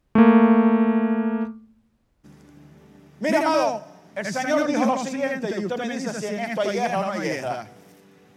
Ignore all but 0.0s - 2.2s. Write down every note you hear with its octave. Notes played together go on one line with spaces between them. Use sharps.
A3 A#3